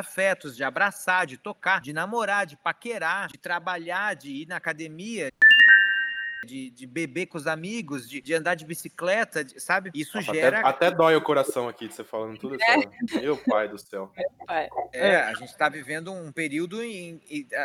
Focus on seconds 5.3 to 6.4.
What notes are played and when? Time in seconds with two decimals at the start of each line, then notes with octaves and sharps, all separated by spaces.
5.42 A6
5.51 F7
5.60 A#6
5.68 G6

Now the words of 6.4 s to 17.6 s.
de, de beber com os amigos, de, de andar de bicicleta, de, sabe? Isso Nossa, gera. Até, até dói o coração aqui de você falando tudo isso. É. Meu pai do céu. É, a gente está vivendo um período em, em